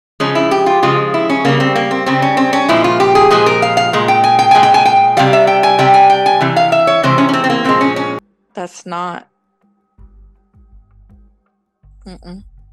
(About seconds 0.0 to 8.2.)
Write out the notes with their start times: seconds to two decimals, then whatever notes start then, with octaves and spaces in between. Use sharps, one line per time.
0.20 C#3 F3 G#3 C#4
0.35 E4
0.51 G4
0.66 F4
0.83 C#3 F3 G#3 F4
1.14 E4
1.29 C#4
1.45 C#3 G3 A#3
1.60 C4
1.76 A#3
1.91 C4
2.06 C#3 G3 C4
2.22 C#4
2.37 C4
2.53 C#4
2.68 A#2 F3 G#3 E4
2.84 F4
3.00 G4
3.15 G#4
3.31 A#2 F3 G#3 G#4
3.46 A#4
3.62 F5
3.77 F5
3.93 A#2 G#3
4.08 G5
4.24 G#5
4.39 G5
4.51 A#2 G#3 G#5
4.63 G5
4.74 G#5
4.85 G5
5.17 C3 G3 F5
5.33 E5
5.47 G5
5.63 G#5
5.79 C3 G3 G5
5.94 G#5
6.10 G5
6.26 G#5
6.41 C3 E3
6.56 F5
6.72 E5
6.87 C#5
7.03 C3 E3 G#3 C5
7.18 C#4
7.29 C#4
7.33 C4
7.44 C4
7.50 A#3
7.64 A#2 F3 G#3 C4
7.81 C#4
7.96 C#4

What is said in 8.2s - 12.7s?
That's not Mm-mm.